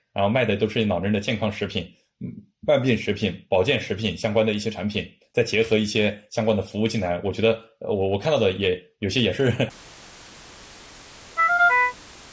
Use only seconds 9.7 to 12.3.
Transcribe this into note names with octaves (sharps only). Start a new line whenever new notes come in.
E5
F5
F5
B4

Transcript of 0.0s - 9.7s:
然后卖的都是老年人的健康食品、嗯，慢病食品、保健食品相关的一些产品，再结合一些相关的服务进来，我觉得我我看到的也有些也是